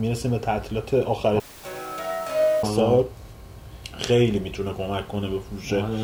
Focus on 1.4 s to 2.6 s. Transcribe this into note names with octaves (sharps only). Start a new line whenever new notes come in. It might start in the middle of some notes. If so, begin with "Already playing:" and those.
D#3 F#3 B4
F#3 E4 A#4
D#4 B4 C#5 D#5